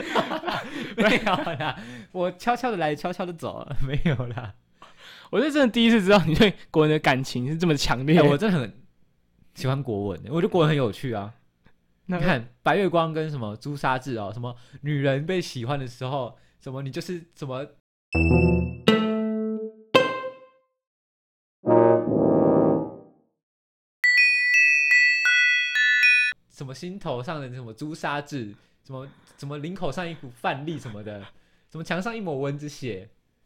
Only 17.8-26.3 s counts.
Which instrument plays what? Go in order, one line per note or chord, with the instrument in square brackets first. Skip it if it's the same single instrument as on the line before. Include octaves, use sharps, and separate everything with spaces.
[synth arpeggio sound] E2 E7
[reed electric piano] B2 F3
[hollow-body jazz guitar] A3
C5
[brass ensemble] A#2 F#3 D#4
A1 D#2 B2 D3 E3 G3
[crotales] B6
D#7
E7
B6
F#6
A6
D#7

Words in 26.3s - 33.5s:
什么心头上的什么朱砂痣，什么什么领口上一股饭粒什么的，什么墙上一抹蚊子血，